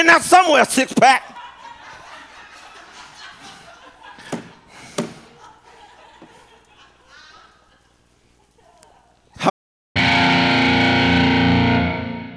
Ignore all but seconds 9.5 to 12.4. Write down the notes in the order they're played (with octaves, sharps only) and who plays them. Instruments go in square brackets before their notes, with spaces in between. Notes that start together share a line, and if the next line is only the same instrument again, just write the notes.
[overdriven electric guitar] F2 A#2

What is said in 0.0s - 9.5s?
in there somewhere, six pack. How